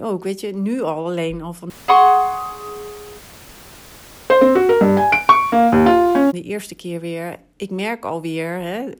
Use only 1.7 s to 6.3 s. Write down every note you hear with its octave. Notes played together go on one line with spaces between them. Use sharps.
G#4 F#5 C6 C#6
C5
C4
F#4
A#4
G2
G#5
D7
C#6
A#3
D#2
F4
C#4